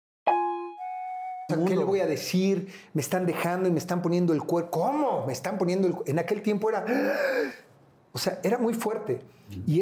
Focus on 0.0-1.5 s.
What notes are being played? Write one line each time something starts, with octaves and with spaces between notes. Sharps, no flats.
F4 G#5
F#5